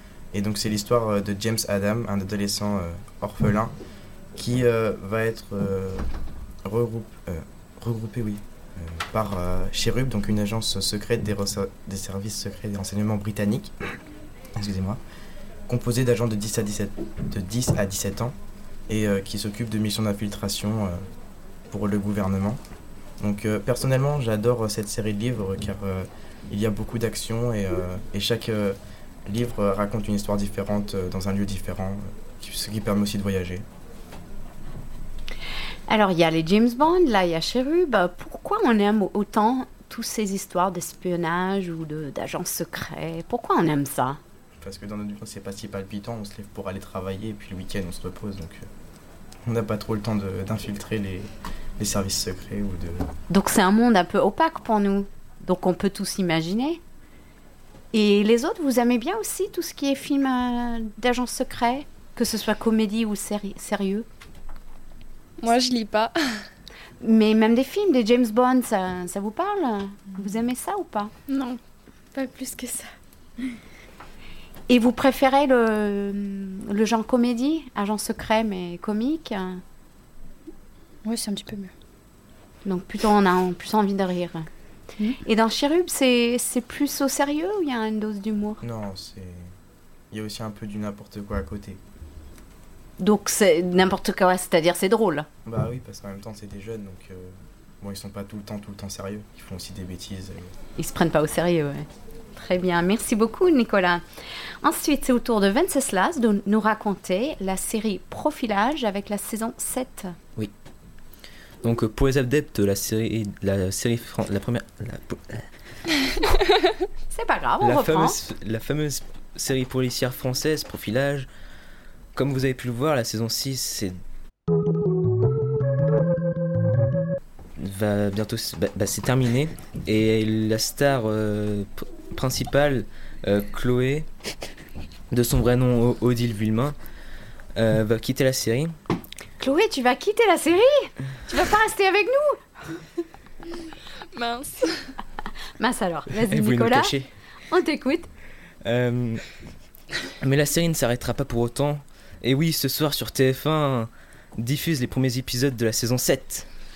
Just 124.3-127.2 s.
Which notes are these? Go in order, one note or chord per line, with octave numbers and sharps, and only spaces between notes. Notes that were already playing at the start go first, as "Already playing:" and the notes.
E3 G#4
E3
G#4
E3 F#4
A2
C3 A4
C3
C3 C#5
D#3
A4
E3 C5
E3
E3
A2
C3 C#5
E3